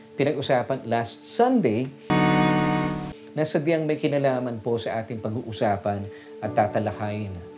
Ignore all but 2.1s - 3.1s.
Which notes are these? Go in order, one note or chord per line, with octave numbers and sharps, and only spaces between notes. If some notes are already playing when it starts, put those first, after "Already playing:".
Already playing: D3 F#3 B3 D#4 F#4